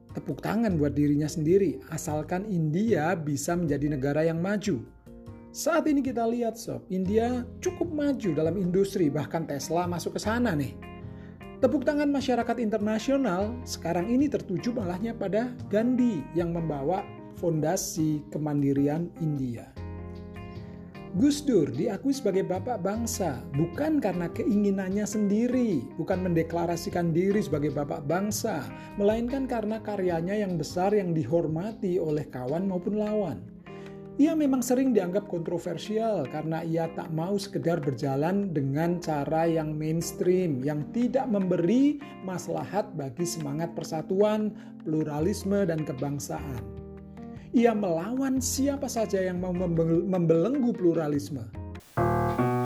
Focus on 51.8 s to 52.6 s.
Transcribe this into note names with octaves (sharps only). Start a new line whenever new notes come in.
D#1
B2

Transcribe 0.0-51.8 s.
tepuk tangan buat dirinya sendiri, asalkan India bisa menjadi negara yang maju. Saat ini kita lihat sob, India cukup maju dalam industri, bahkan Tesla masuk ke sana nih. Tepuk tangan masyarakat internasional sekarang ini tertuju malahnya pada Gandhi yang membawa fondasi kemandirian India. Gus Dur diakui sebagai bapak bangsa bukan karena keinginannya sendiri, bukan mendeklarasikan diri sebagai bapak bangsa, melainkan karena karyanya yang besar yang dihormati oleh kawan maupun lawan. Ia memang sering dianggap kontroversial karena ia tak mau sekedar berjalan dengan cara yang mainstream, yang tidak memberi maslahat bagi semangat persatuan, pluralisme, dan kebangsaan. Ia melawan siapa saja yang mau membelenggu pluralisme.